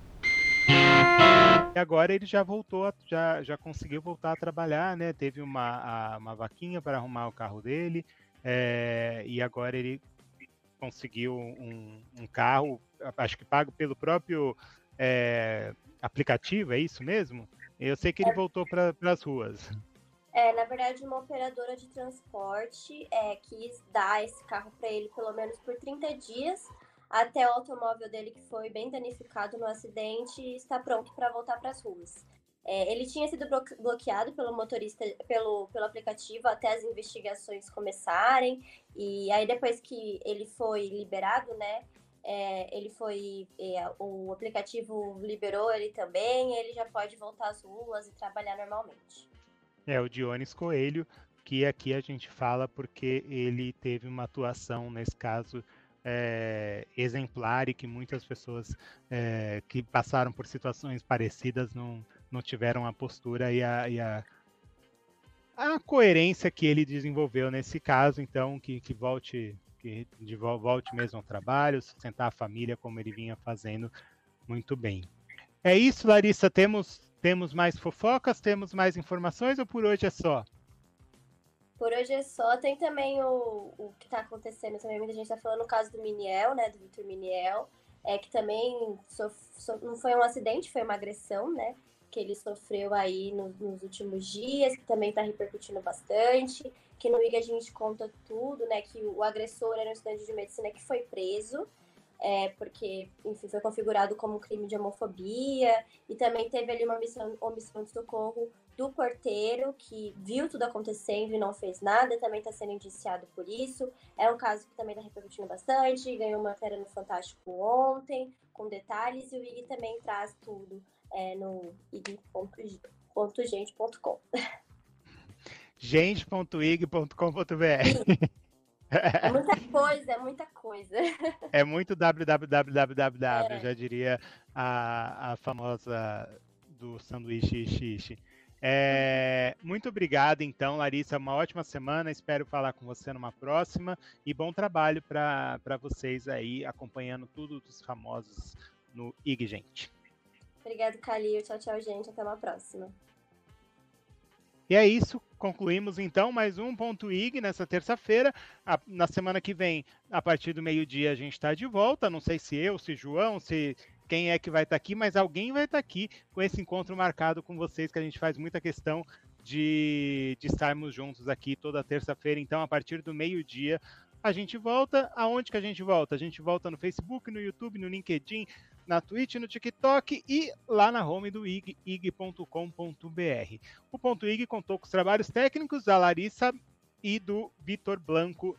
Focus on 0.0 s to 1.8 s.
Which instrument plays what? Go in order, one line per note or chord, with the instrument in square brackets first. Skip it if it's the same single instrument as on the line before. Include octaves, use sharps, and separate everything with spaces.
[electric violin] C7
[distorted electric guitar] C#3 F3 [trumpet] F4
[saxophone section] D2 E5 [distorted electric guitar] E3 F#3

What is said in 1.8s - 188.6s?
agora ele já voltou, já, já conseguiu voltar a trabalhar, né? Teve uma, a, uma vaquinha para arrumar o carro dele, é, e agora ele conseguiu um, um, carro, acho que pago pelo próprio é, aplicativo, é isso mesmo? Eu sei que ele voltou para as ruas. É, na verdade, uma operadora de transporte é, quis dar esse carro para ele pelo menos por 30 dias até o automóvel dele que foi bem danificado no acidente e está pronto para voltar para as ruas. É, ele tinha sido bloqueado pelo motorista, pelo, pelo aplicativo até as investigações começarem, e aí depois que ele foi liberado, né, é, ele foi, é, o aplicativo liberou ele também, ele já pode voltar às ruas e trabalhar normalmente. É, o Dionis Coelho, que aqui a gente fala porque ele teve uma atuação, nesse caso, é, exemplar e que muitas pessoas é, que passaram por situações parecidas não, não tiveram a postura e a, e a, a coerência que ele desenvolveu nesse caso, então que, que volte que de volte mesmo ao trabalho, sustentar a família como ele vinha fazendo muito bem. É isso, Larissa. Temos temos mais fofocas, temos mais informações ou por hoje é só? Por hoje é só. Tem também o, o que está acontecendo também. Muita gente está falando no caso do Miniel, né? Do Vitor Miniel. É que também sof, não foi um acidente, foi uma agressão, né? Que ele sofreu aí no, nos últimos dias, que também está repercutindo bastante. Que no IG a gente conta tudo, né? Que o agressor era um estudante de medicina que foi preso. É, porque, enfim, foi configurado como um crime de homofobia, e também teve ali uma missão, omissão de socorro do porteiro, que viu tudo acontecendo e não fez nada, também está sendo indiciado por isso. É um caso que também está repercutindo bastante, ganhou uma matéria no Fantástico ontem, com detalhes, e o IG também traz tudo é, no ig.gente.com. gente.ig.com.br É muita coisa, é muita coisa. É muito www, é. já diria a, a famosa do sanduíche xixi. É, muito obrigado, então, Larissa. Uma ótima semana. Espero falar com você numa próxima. E bom trabalho para vocês aí, acompanhando tudo dos famosos no IG, gente. Obrigado, Calil. Tchau, tchau, gente. Até uma próxima. E é isso. Concluímos então mais um ponto IG nessa terça-feira. Na semana que vem, a partir do meio-dia, a gente está de volta. Não sei se eu, se João, se quem é que vai estar tá aqui, mas alguém vai estar tá aqui com esse encontro marcado com vocês, que a gente faz muita questão de, de estarmos juntos aqui toda terça-feira. Então, a partir do meio-dia, a gente volta. Aonde que a gente volta? A gente volta no Facebook, no YouTube, no LinkedIn, na Twitch, no TikTok e lá na home do IG, ig.com.br. O Ponto IG contou com os trabalhos técnicos da Larissa e do Vitor Blanco,